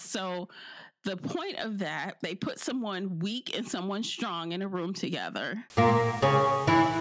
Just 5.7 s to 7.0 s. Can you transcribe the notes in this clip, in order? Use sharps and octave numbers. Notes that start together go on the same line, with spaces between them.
A#2 A#3
C#3 C#4
E3 E4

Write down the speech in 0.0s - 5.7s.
So the point of that, they put someone weak and someone strong in a room together